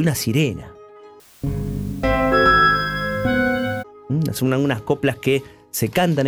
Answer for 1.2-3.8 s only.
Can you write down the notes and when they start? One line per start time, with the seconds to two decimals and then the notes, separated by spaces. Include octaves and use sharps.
1.43 G1 C#3
2.03 G#1 C4 E5
2.32 F#4 A4 E6 G#6
2.46 G#1 C5 E6
3.24 G#2 B3 F#5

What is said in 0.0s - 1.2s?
una sirena.